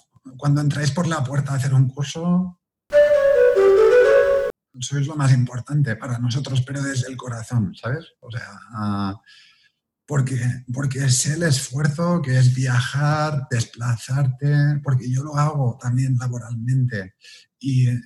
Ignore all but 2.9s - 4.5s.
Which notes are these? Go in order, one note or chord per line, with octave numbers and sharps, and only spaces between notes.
D5
C#5
B4
G4
A4
B4
C#5